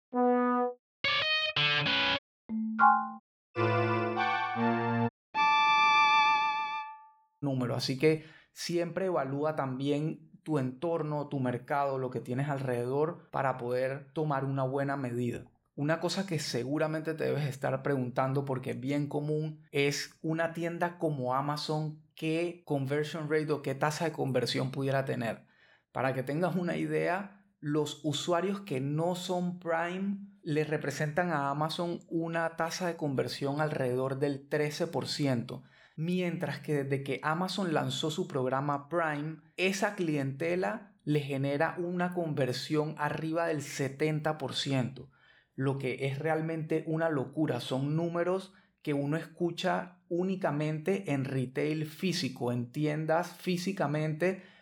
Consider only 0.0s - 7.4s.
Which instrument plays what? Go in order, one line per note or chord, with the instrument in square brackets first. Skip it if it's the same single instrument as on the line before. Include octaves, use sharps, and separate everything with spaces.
[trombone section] B3
[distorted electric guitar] C#5 D5
D#5
D3
C#4 B4
[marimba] A3
G5 G#5 C6 C#6 F6 F#6
[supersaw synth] A2 F4 B4 D6 E7
F#5 G5 A5 C#6 D6
A#2 A#3 A5
[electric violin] A5 D6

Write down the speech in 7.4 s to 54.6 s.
número, así que siempre evalúa también tu entorno, tu mercado, lo que tienes alrededor para poder tomar una buena medida. Una cosa que seguramente te debes estar preguntando porque es bien común es una tienda como Amazon qué conversion rate o qué tasa de conversión pudiera tener. Para que tengas una idea, los usuarios que no son Prime le representan a Amazon una tasa de conversión alrededor del 13%, mientras que desde que Amazon lanzó su programa Prime, esa clientela le genera una conversión arriba del 70% lo que es realmente una locura. Son números que uno escucha únicamente en retail físico, en tiendas físicamente,